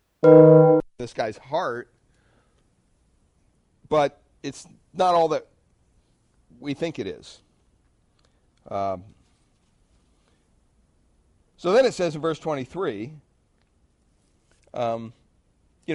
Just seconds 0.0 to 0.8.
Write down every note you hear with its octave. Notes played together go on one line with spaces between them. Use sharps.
D#3 B4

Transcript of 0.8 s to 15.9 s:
in this guy's heart. But it's not all that we think it is. Um, so then it says in verse 23, um, you